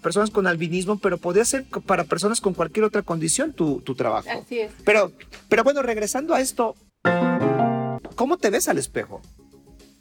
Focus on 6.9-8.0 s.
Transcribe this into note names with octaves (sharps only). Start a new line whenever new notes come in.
F3 C5 F6 A6
B3
C3 D#3 C4 E4 G#4
A#3 F5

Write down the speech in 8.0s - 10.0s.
¿cómo te ves al espejo?